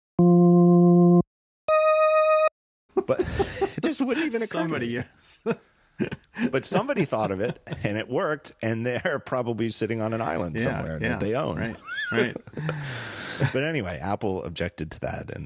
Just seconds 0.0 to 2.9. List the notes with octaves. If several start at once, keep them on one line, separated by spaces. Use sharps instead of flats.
F3
D#5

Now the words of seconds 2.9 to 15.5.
but it just wouldn't even occur. Somebody, yes. but somebody thought of it and it worked, and they're probably sitting on an island yeah, somewhere yeah, that they own. Right. Right. but anyway, Apple objected to that, and